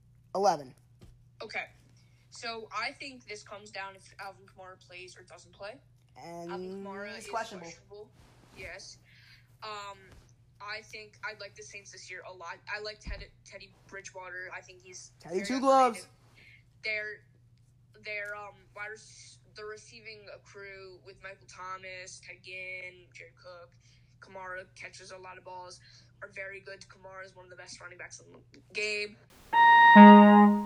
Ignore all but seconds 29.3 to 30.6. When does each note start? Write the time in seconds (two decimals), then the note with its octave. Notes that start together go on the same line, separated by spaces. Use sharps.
29.55 A#5
29.95 G#3